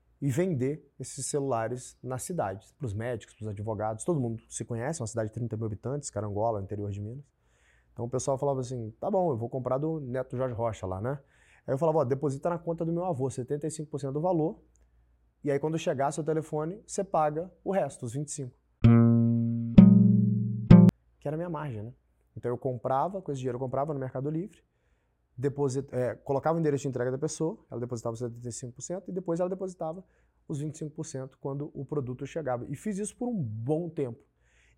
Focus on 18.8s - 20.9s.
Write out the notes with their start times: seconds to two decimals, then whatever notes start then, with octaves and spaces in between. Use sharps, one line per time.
18.84 A#2
19.77 A#2 F#3 G#3
20.70 A#2 F3 G3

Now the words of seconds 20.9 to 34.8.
que era a minha margem, né? Então eu comprava, com esse dinheiro eu comprava no Mercado Livre, deposit, é, colocava o endereço de entrega da pessoa, ela depositava 75% e depois ela depositava os 25% quando o produto chegava. E fiz isso por um bom tempo.